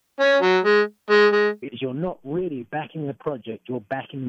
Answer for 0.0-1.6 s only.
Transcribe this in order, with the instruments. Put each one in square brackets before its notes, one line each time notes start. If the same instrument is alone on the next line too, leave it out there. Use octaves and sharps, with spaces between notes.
[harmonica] C#4
F#3
G#3
G#3
G#3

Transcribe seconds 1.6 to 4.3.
is you're not really backing the project, you're backing